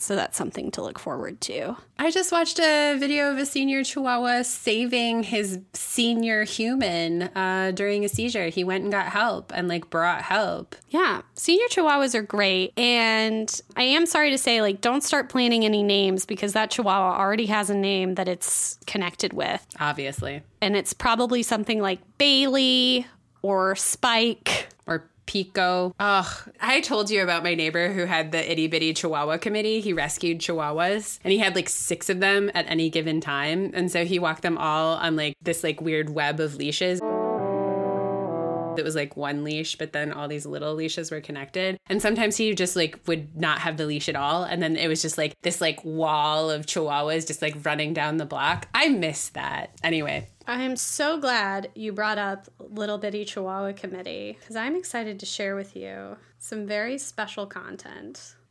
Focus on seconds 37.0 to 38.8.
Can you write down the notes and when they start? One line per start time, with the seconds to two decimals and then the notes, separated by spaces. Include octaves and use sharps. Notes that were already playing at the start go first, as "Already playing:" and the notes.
Already playing: A3 D#4
37.09 F#3
37.24 B3
37.38 B2 G3
37.53 D#4
37.67 F#3
37.82 B3
37.96 B2
38.11 D#4
38.26 E3 F#3
38.41 B3
38.56 B2